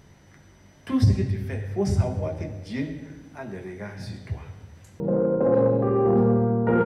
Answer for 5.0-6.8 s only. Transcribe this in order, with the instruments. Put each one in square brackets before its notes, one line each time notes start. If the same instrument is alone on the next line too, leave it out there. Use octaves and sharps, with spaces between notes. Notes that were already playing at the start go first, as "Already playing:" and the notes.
Already playing: [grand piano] C#3 E3 G3 A#3 C#4 A#4
C5
A#2 G#3 C#4 C5
G4
A#2 G3 A#3
F3 G#3 A#4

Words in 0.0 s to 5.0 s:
Tout ce que tu fais, il faut savoir que Dieu a le regard sur toi.